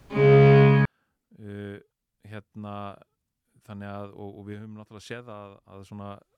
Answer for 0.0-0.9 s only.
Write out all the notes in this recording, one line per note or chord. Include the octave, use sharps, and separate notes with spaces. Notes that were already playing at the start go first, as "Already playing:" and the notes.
C#3 G#3